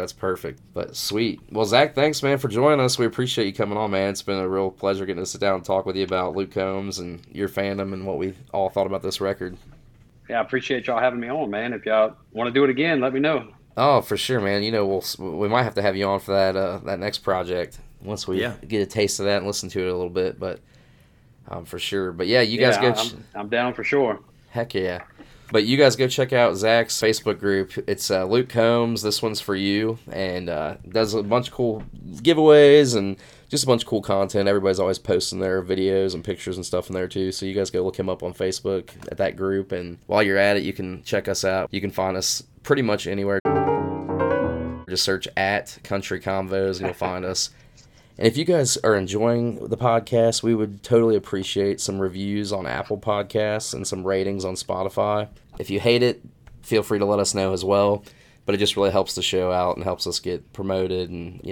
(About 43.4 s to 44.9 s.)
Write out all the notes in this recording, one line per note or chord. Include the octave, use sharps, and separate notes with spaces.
F#2 D3 G4 A4
G4 A4
G#4 A#4
F#2 D#3
F#2 D#3
A#4 C5
B4 C#5
E2 B2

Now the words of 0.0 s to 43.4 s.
That's perfect. But sweet. Well, Zach, thanks man for joining us. We appreciate you coming on, man. It's been a real pleasure getting to sit down and talk with you about Luke Combs and your fandom and what we all thought about this record. Yeah, I appreciate y'all having me on, man. If y'all want to do it again, let me know. Oh, for sure, man. You know, we'll we might have to have you on for that uh, that next project once we Yeah. get a taste of that and listen to it a little bit. But um, for sure. But yeah, you guys yeah, go. ch- I'm, I'm down for sure. Heck yeah. But you guys go check out Zach's Facebook group. It's uh, Luke Combs. This one's for you, and uh, does a bunch of cool giveaways and just a bunch of cool content. Everybody's always posting their videos and pictures and stuff in there too. So you guys go look him up on Facebook at that group, and while you're at it, you can check us out. You can find us pretty much anywhere.